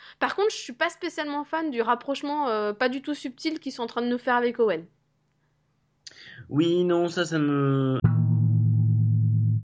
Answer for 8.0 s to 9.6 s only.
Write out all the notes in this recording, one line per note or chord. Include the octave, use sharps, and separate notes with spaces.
A2 D#3 E3 A#3